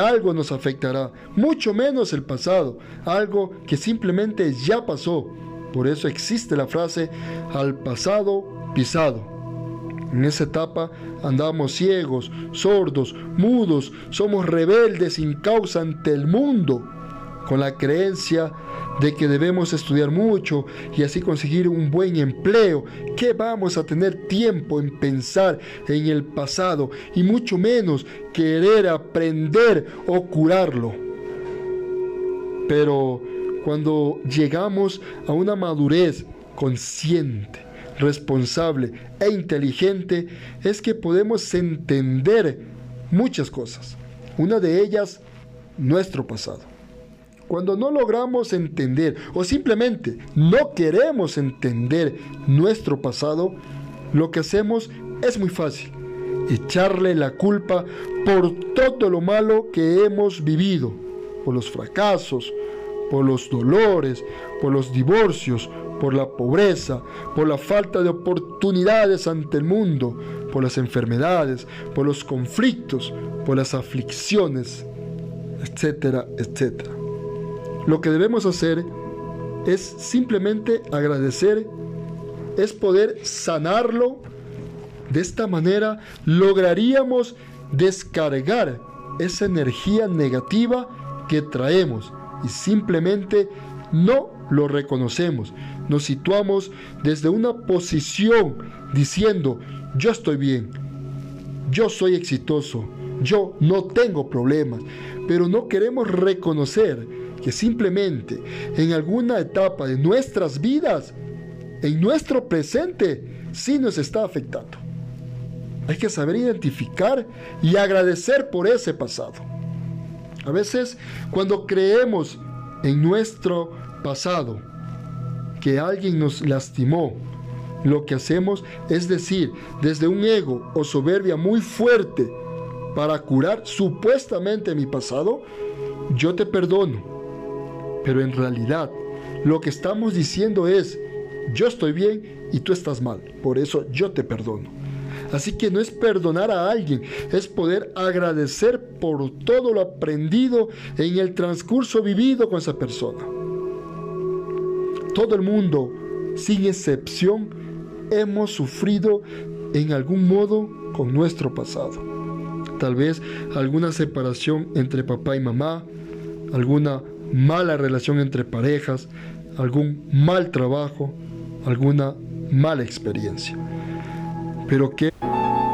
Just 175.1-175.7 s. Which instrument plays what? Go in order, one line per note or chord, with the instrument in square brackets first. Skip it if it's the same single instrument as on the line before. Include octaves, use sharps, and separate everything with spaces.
[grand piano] B2 F#3 A3 G#5
A5
G#5
A5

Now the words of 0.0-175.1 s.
algo nos afectará, mucho menos el pasado, algo que simplemente ya pasó. Por eso existe la frase al pasado pisado. En esa etapa andamos ciegos, sordos, mudos, somos rebeldes sin causa ante el mundo, con la creencia de que debemos estudiar mucho y así conseguir un buen empleo, que vamos a tener tiempo en pensar en el pasado y mucho menos querer aprender o curarlo. Pero cuando llegamos a una madurez consciente, responsable e inteligente, es que podemos entender muchas cosas. Una de ellas, nuestro pasado. Cuando no logramos entender o simplemente no queremos entender nuestro pasado, lo que hacemos es muy fácil. Echarle la culpa por todo lo malo que hemos vivido, por los fracasos, por los dolores, por los divorcios, por la pobreza, por la falta de oportunidades ante el mundo, por las enfermedades, por los conflictos, por las aflicciones, etcétera, etcétera. Lo que debemos hacer es simplemente agradecer, es poder sanarlo. De esta manera lograríamos descargar esa energía negativa que traemos y simplemente no lo reconocemos. Nos situamos desde una posición diciendo, yo estoy bien, yo soy exitoso, yo no tengo problemas, pero no queremos reconocer que simplemente en alguna etapa de nuestras vidas, en nuestro presente, sí nos está afectando. Hay que saber identificar y agradecer por ese pasado. A veces cuando creemos en nuestro pasado que alguien nos lastimó, lo que hacemos es decir, desde un ego o soberbia muy fuerte, para curar supuestamente mi pasado, yo te perdono. Pero en realidad lo que estamos diciendo es, yo estoy bien y tú estás mal, por eso yo te perdono. Así que no es perdonar a alguien, es poder agradecer por todo lo aprendido en el transcurso vivido con esa persona. Todo el mundo, sin excepción, hemos sufrido en algún modo con nuestro pasado tal vez alguna separación entre papá y mamá, alguna mala relación entre parejas, algún mal trabajo, alguna mala experiencia. Pero ¿qué